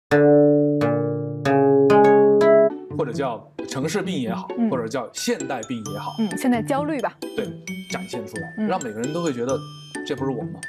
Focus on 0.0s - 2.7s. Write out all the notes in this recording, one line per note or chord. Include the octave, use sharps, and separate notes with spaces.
D3
A#2
C#3
G#3
C#5
E4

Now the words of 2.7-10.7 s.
或者叫城市病也好，嗯或者叫现代病也好，嗯，现在焦虑吧，对，展现出来，嗯让每个人都会觉得，这不是我吗？